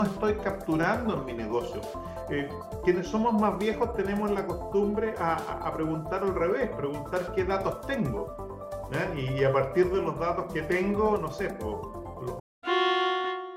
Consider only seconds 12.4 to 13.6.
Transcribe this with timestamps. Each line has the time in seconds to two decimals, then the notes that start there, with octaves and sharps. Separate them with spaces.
12.65 F4 F#4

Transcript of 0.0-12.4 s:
no estoy capturando en mi negocio? Eh, quienes somos más viejos tenemos la costumbre a, preguntar al revés, preguntar qué datos tengo. Y, a partir de los datos que tengo, no sé, los